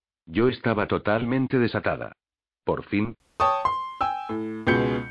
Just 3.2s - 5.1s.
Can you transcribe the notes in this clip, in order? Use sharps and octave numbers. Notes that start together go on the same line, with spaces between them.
C#5 G5 A5 C#6 D#6
C6
G5 G#5 E6
A2
C#2 B2 G#3 G6 C#7